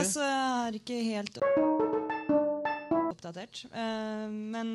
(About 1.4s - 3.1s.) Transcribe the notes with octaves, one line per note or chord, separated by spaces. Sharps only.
C#5
D#4
A4
A4
A5
D4
A5
E4